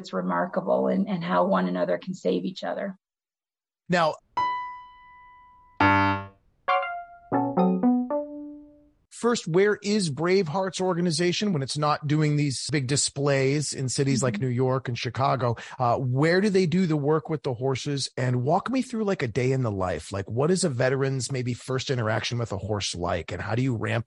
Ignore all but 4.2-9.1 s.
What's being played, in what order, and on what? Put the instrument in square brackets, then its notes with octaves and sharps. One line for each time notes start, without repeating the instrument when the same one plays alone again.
[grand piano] B5
G2
[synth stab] C#5 F#5 C6 D6 F6
F5
B2 B3 C#4 A4
F#3 C4 A4 D#6
B3
D4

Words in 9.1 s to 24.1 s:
first, where is Braveheart's organization when it's not doing these big displays in cities mm-hmm. like New York and Chicago? Uh, where do they do the work with the horses? And walk me through like a day in the life. Like, what is a veteran's maybe first interaction with a horse like? And how do you ramp